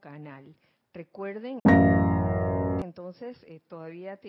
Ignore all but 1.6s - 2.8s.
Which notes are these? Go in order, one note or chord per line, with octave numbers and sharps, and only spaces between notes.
A1 F#2 F5 A#6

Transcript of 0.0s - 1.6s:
canal. Recuerden